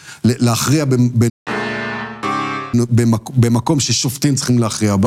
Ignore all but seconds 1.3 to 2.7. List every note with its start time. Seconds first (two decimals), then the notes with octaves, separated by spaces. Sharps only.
1.47 D2 A#2 G#3 A3
2.23 G#2 C#3 G4 C#6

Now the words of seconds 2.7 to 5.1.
במק- במקום ששופטים צריכים להכריע בו.